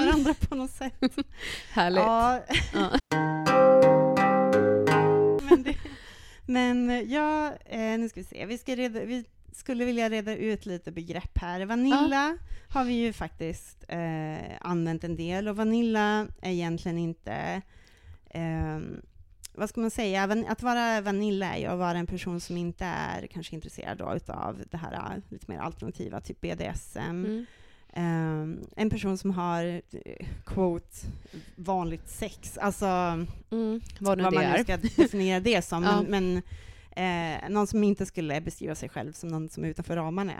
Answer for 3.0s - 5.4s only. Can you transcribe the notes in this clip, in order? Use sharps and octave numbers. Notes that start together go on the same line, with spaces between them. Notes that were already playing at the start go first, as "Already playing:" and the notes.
D#3
G3 C4
D#3
G3 C4
G#2
D#3 G#3